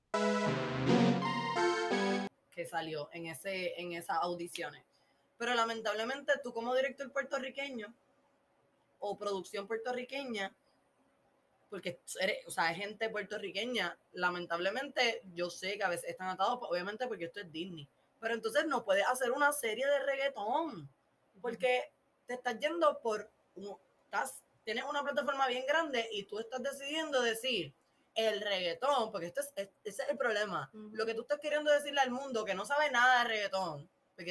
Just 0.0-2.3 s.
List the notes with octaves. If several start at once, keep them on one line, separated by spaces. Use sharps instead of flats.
G#3 B4 E5
D#2 C3
C#3 F3 F#3 A#3 B3
A#5 C6
F4 A4 G6 C#7
G3 B3 G#6 C#7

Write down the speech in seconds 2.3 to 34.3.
que salió en, ese, en esas audiciones. Pero lamentablemente tú como director puertorriqueño o producción puertorriqueña, porque eres, o sea, es gente puertorriqueña, lamentablemente yo sé que a veces están atados, pues, obviamente porque esto es Disney. Pero entonces no puedes hacer una serie de reggaetón, porque te estás yendo por, estás, tienes una plataforma bien grande y tú estás decidiendo decir el reggaetón, porque esto es, es- ese es el problema. Lo que tú estás queriendo decirle al mundo que no sabe nada de reggaetón, porque